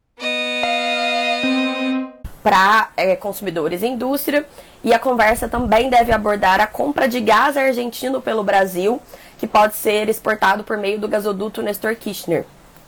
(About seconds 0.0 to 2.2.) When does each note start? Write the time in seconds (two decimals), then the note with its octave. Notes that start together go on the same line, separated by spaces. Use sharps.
0.19 B3 D#5
0.63 F5
1.43 C4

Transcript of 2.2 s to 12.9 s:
para é, consumidores e indústria. E a conversa também deve abordar a compra de gás argentino pelo Brasil, que pode ser exportado por meio do gasoduto Nestor Kirchner.